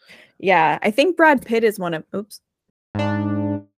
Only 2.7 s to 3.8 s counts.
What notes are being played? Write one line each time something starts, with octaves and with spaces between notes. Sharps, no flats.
G#2 D4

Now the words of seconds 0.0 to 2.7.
yeah, I think Brad Pitt is one of, oops,